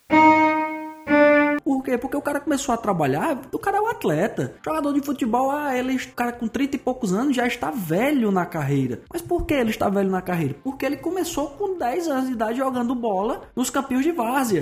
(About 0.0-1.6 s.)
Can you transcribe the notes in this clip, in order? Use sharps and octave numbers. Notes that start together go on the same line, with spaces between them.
D#4
D4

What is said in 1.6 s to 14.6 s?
Por quê? Porque o cara começou a trabalhar, o cara é um atleta. Jogador de futebol, ah, ele, o cara com 30 e poucos anos já está velho na carreira. Mas por que ele está velho na carreira? Porque ele começou com 10 anos de idade jogando bola nos campinhos de várzea.